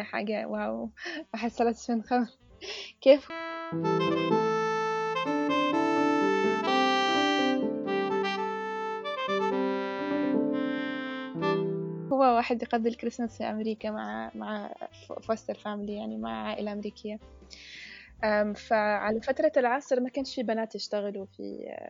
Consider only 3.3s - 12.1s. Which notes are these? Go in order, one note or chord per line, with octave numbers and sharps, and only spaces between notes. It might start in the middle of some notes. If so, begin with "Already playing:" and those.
Already playing: E4
E3
G3 A4
C5
E3 D5
C5
A3 A4
C5
D4 A4
D4 C5
E4 A4
D4
G3
A3
E4
C4 G4
E4
D4
C4
A3
G3 G4
G3 A4
G4
A4
D5
C5
G3 D5
A4
G3 C4
D4
D4
C4
A3
C4
E3
G3 D4